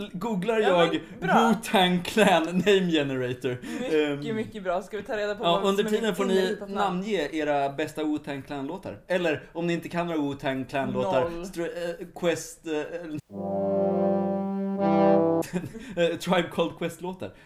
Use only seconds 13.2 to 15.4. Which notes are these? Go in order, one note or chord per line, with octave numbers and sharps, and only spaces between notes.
G2 F3 G3
G2 E3 G3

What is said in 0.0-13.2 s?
googlar Ja, jag bra. Wu-Tang Clan name generator. Mycket, Ehm, mycket bra. Ska vi ta reda på Ja, vad under tiden får ni namnge era bästa Wu-Tang Clan-låtar. Eller om ni inte kan några Wu-Tang Clan-låtar, eh, Quest,